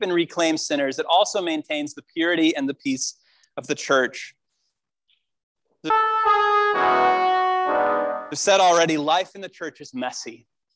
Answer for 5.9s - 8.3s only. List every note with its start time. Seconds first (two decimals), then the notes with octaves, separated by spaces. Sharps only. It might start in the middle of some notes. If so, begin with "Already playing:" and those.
Already playing: A4
6.26 G#4
6.73 F#2 E3 G#3 B3 F#4
7.66 G#2 G#3 B3 D4